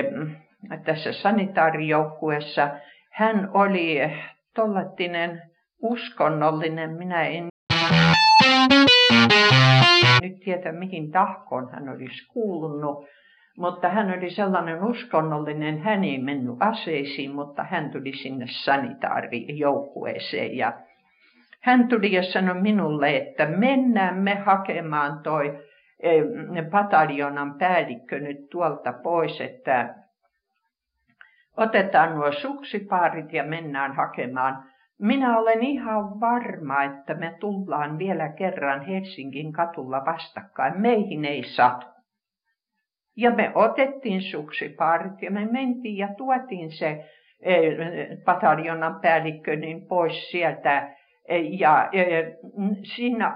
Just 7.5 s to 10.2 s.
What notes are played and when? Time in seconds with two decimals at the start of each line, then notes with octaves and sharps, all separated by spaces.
7.71 E3
7.91 E2
8.13 A5
8.41 C4
8.70 C#4
8.87 B4
9.10 A#2
9.30 G#3
9.51 C3
9.82 F4
10.03 B2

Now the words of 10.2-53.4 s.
nyt tiedä mihin tahkoon hän olisi kuulunut, mutta hän oli sellainen uskonnollinen, hän ei mennyt aseisiin, mutta hän tuli sinne sanitaarijoukkueeseen ja hän tuli ja sanoi minulle, että mennään me hakemaan toi eh, pataljonan päällikkö nyt tuolta pois, että otetaan nuo suksipaarit ja mennään hakemaan minä olen ihan varma, että me tullaan vielä kerran Helsingin katulla vastakkain. Meihin ei satu. Ja me otettiin suksipaarit ja me mentiin ja tuotiin se eh, pataljonan päällikkö niin pois sieltä. Ja eh, siinä